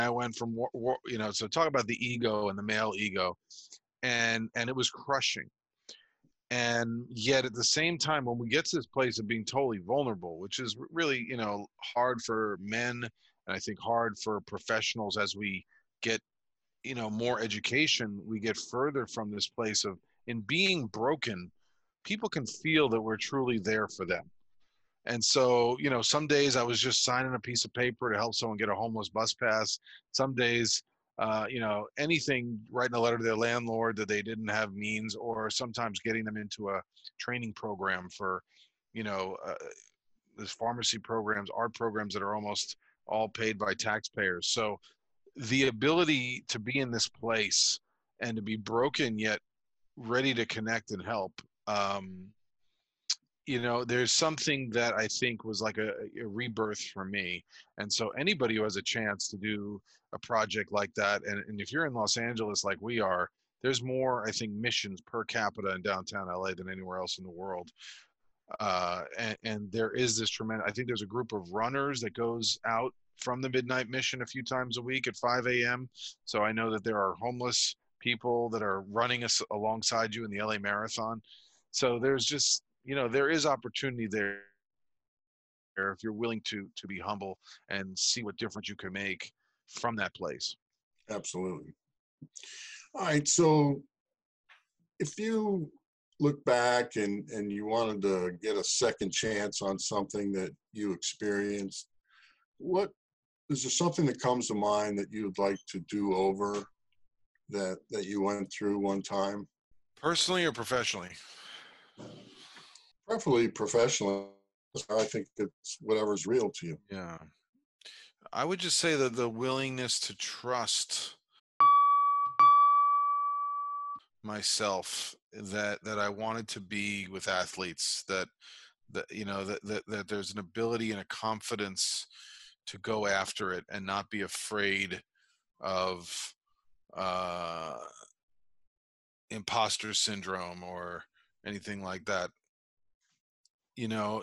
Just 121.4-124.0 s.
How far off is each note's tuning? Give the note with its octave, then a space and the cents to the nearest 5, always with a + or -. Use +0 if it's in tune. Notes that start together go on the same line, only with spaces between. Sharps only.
D6 -45
D6 -35